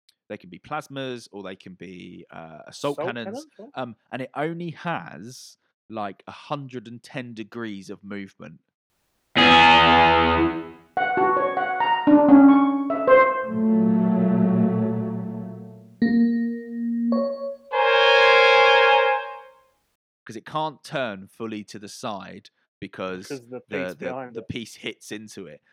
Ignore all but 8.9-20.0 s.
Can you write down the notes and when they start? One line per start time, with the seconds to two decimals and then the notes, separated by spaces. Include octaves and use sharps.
9.37 E2 G#4
10.97 F#5
11.17 F#4
11.37 C#5
11.57 F#5
11.80 A#5
12.07 D4
12.29 C#4
12.48 C#6
12.90 E5
13.08 C5
13.45 A#2 F#3 A3
16.02 A#3
17.12 C#5
17.74 A#4 C5 C#5 G#5